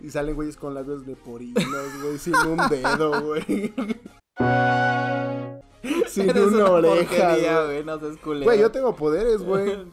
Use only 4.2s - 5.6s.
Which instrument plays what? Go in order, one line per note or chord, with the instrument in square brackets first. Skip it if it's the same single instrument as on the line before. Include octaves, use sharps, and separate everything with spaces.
[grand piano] B2 [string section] C#4 [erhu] F#5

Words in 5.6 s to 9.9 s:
sin Eres una oreja, güey. güey. No seas culero. Güey, yo tengo poderes, güey.